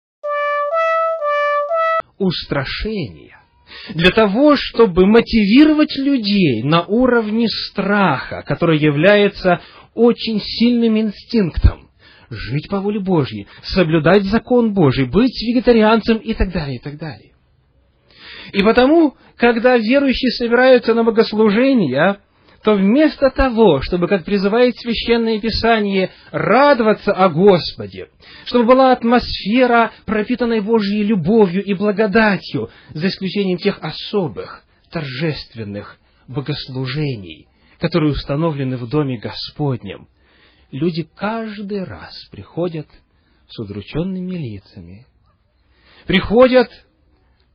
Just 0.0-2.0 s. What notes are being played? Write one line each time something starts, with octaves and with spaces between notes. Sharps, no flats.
D5
E5
D5
E5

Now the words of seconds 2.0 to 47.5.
устрашения, для того, чтобы мотивировать людей на уровне страха, который является очень сильным инстинктом, жить по воле Божьей, соблюдать закон Божий, быть вегетарианцем и так далее, и так далее. И потому, когда верующие собираются на богослужение, то вместо того, чтобы, как призывает Священное Писание, радоваться о Господе, чтобы была атмосфера, пропитанная Божьей любовью и благодатью, за исключением тех особых, торжественных богослужений, которые установлены в Доме Господнем, люди каждый раз приходят с удрученными лицами, приходят,